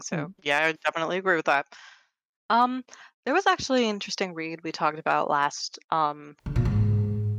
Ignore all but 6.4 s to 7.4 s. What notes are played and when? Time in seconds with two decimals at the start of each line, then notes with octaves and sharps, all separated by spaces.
6.46 D3
6.56 A#2
6.65 G#2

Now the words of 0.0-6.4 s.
so Hmm. yeah i definitely agree with that um there was actually an interesting read we talked about last um